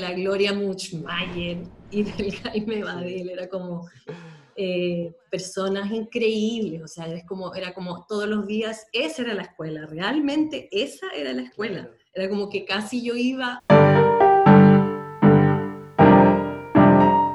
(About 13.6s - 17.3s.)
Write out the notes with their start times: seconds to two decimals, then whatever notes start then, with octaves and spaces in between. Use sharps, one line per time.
13.70 G2 D3 G3 D5
13.95 A#4
14.20 G4
14.46 G2 D3 G3 A4
15.22 G2 D3 G3
15.98 F2 C3 G3 D4 A#4
16.75 F2 C3 G3 D4
17.00 A#5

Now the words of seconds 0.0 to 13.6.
la Gloria Muchmayer y del Jaime Badel, era como eh, personas increíbles, o sea, es como, era como todos los días, esa era la escuela, realmente esa era la escuela. Era como que casi yo iba